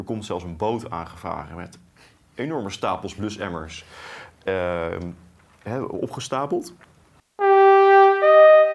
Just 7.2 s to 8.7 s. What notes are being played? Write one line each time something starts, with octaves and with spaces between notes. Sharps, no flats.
G4
D#5